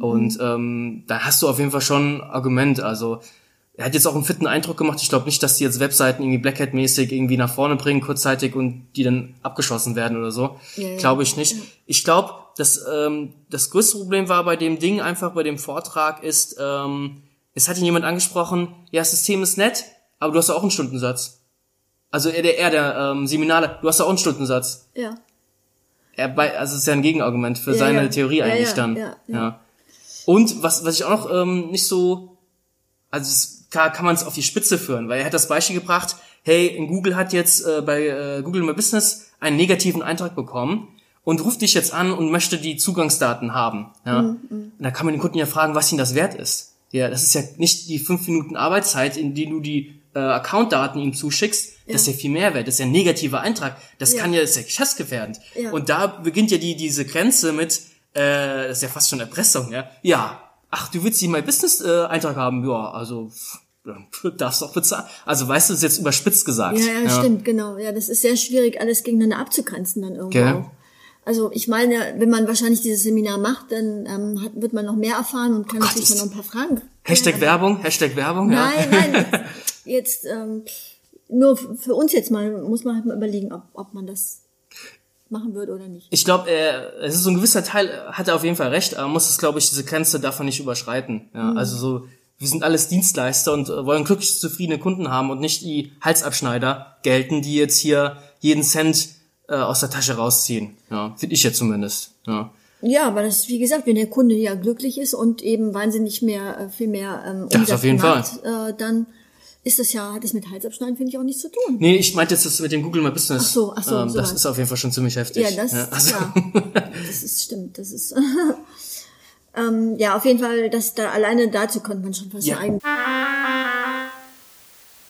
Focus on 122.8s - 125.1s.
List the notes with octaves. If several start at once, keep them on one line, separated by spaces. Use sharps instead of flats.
D4
B3
C4
C#4
C4
B3
C4